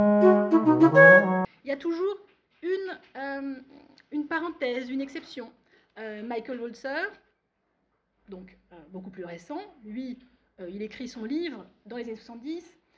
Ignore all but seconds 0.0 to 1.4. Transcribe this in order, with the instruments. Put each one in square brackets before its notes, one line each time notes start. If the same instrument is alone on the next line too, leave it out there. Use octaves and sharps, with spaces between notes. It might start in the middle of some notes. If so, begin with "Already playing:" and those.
Already playing: [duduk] G#3
[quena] F#4
[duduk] A3 [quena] E4
[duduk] B2 [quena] D#4
[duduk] C#3 [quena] E4
[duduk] D#3
[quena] C#5
[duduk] E3
F#3
G#3
F#3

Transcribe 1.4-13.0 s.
il y a toujours une, euh, une parenthèse, une exception. Euh, Michael Walzer, donc euh, beaucoup plus récent, lui, euh, il écrit son livre dans les années 70